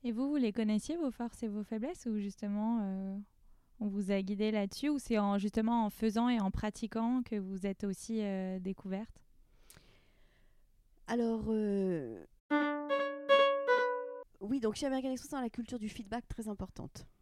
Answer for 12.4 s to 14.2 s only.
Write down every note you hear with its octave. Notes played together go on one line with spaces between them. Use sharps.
D4
C#5
C#5
B4